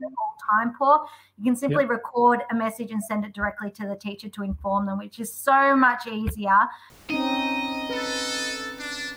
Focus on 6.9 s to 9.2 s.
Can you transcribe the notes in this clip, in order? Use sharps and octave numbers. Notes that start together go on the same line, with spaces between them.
C4 C#4 D#4 D#5
A4 B4
D4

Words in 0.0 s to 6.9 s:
they're all time poor. You can simply yep. record a message and send it directly to the teacher to inform them, which is so much easier.